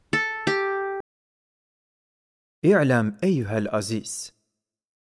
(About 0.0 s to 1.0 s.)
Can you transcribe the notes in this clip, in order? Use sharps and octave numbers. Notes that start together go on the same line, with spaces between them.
A4
G4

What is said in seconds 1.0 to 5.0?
İ'lem eyyuhel aziz!